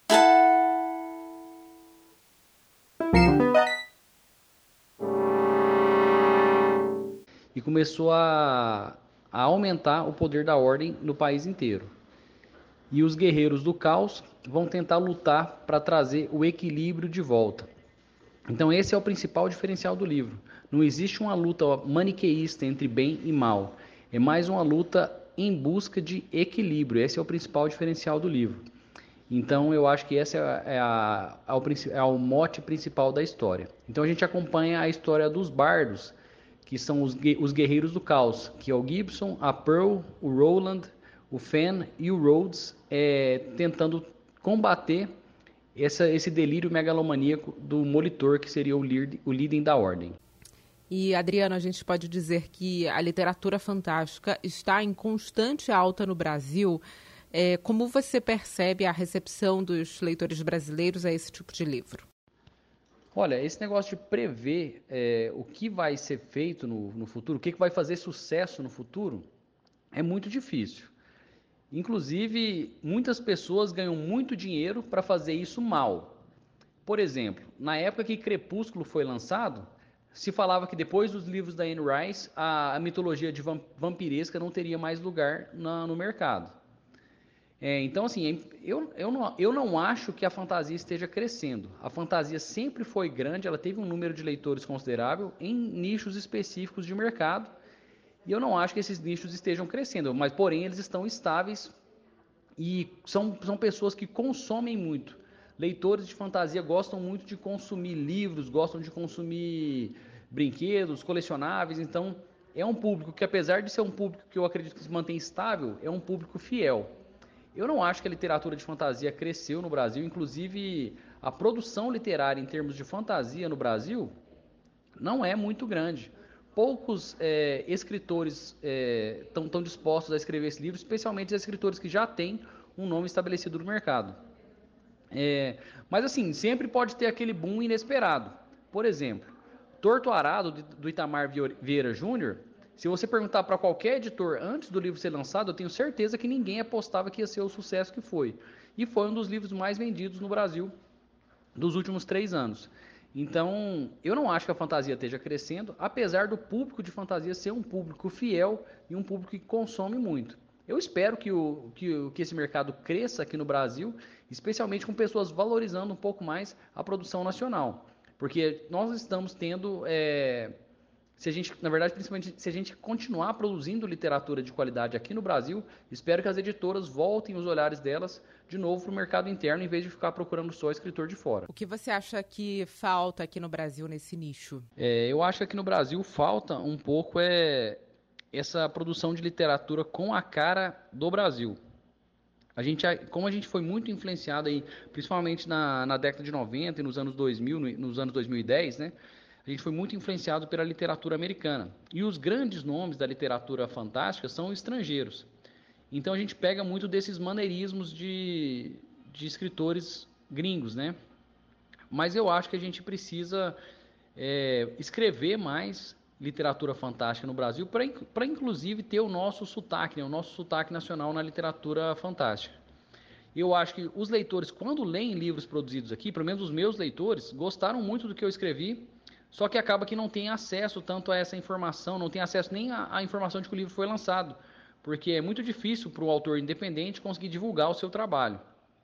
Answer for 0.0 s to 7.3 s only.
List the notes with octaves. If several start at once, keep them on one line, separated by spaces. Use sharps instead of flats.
E4 A4 F#5 A5
E4
C2 F3 A#4 C7 C#7 E7
D3 G4
B3
D#5 F#5 A5 A#5
B6
G#2 C#3 G3 A3